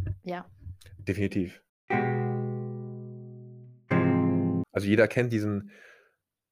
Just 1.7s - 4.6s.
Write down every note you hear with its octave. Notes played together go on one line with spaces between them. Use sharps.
B2 G#3 B3 F#4 G4
G#2 C3 E3 F3 G#3 C4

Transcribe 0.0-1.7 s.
ja. Definitiv.